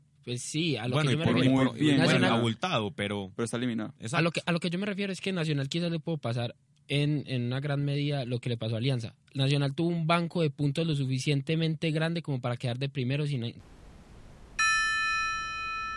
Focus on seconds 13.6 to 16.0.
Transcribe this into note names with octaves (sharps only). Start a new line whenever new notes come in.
E6 A6 D#7